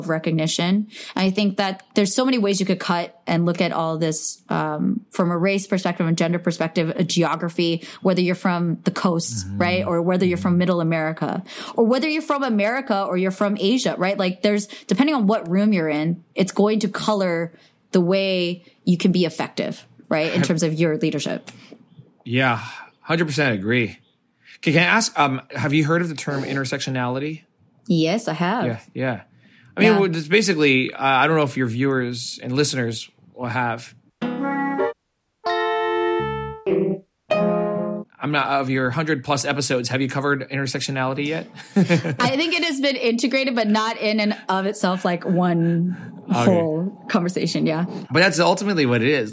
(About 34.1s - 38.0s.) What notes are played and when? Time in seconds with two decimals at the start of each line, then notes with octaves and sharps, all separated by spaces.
34.22 G#2 F3 B3
34.37 C#4
34.78 G4 A#4 D5
35.46 F4 A4 A#6
36.20 C#2
36.67 E3 F#3 G3
37.31 F3 G#3 D#5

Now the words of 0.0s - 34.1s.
of recognition. And I think that there's so many ways you could cut and look at all this um, from a race perspective a gender perspective, a geography, whether you're from the coast, right, or whether you're from Middle America, or whether you're from America or you're from Asia, right? Like there's depending on what room you're in, it's going to color the way you can be effective, right, in terms of your leadership. Yeah. Hundred percent agree. Okay, can I ask? Um, have you heard of the term intersectionality? Yes, I have. Yeah, yeah. I mean, Yeah. well, it's basically, uh, I don't know if your viewers and listeners will have.